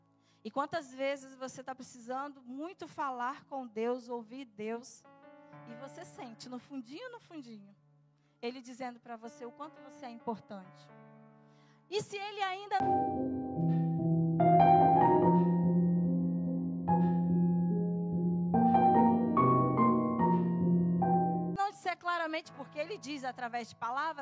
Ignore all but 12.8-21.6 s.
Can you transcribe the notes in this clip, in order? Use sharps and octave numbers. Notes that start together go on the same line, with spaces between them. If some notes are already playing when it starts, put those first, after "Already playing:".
Already playing: C#3 C4 G5
C4
E3
E3
E3 F5
G5
C#4 G5
G#5
A#5
F3 A#5
F3
C4
C4
F3 G#5
F3
G#3
F3
A#3 G5
G5
A#3 A#5
C3 C#6
A#3 C6
F3 A#5
F3
F3 G5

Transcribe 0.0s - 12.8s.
E quantas vezes você está precisando muito falar com Deus, ouvir Deus, e você sente no fundinho, no fundinho, Ele dizendo para você o quanto você é importante. E se Ele ainda